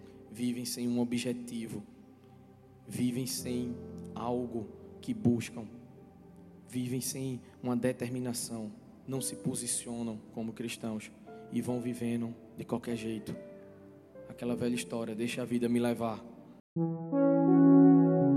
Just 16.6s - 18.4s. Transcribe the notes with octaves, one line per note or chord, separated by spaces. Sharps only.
E3
C#4
F#4
F#4
C#3